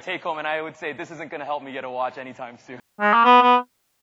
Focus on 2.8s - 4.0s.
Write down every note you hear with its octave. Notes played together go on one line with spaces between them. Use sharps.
G#3
A#3
B3
B3